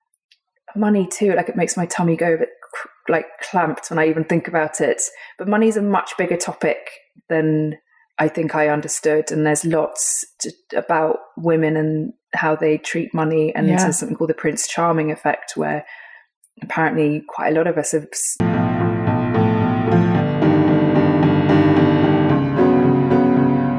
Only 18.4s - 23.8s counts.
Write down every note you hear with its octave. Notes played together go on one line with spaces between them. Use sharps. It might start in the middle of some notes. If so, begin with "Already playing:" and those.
Already playing: B1 A2 F3
B1
A2 F3
B1
A2 F3
B1
A2 F3
G1
G2 D#3
G1
G2 D#3
G1
G2 D#3
G1
G2 D#3
C#2
C#3 F#3 B3
C#2
C#3 F#3 B3
C#2